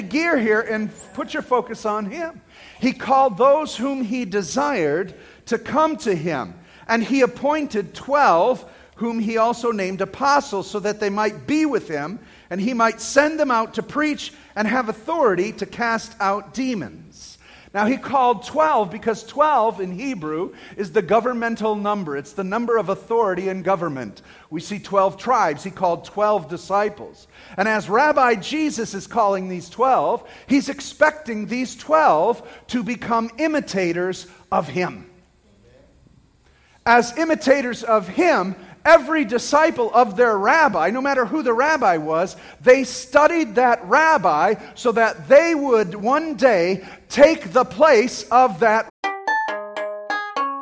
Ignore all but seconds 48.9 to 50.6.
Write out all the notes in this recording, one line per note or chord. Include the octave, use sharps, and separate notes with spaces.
G4
A5
G#3
G#3
G#4
C#4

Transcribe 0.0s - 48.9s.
gear here and put your focus on him. He called those whom he desired to come to him. And he appointed 12 whom he also named apostles so that they might be with him and he might send them out to preach and have authority to cast out demons. Now, he called 12 because 12 in Hebrew is the governmental number. It's the number of authority in government. We see 12 tribes. He called 12 disciples. And as Rabbi Jesus is calling these 12, he's expecting these 12 to become imitators of him. As imitators of him, every disciple of their rabbi, no matter who the rabbi was, they studied that rabbi so that they would one day take the place of that